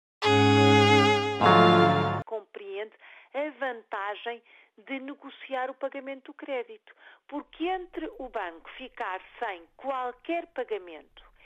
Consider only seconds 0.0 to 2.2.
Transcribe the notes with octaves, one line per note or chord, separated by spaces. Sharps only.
G#2 C#4 G#4 F#5
G#2 D3 F3 F#3 A3 F4 F5 A6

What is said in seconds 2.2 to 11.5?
compreende a vantagem de negociar o pagamento do crédito, porque entre o banco ficar sem qualquer pagamento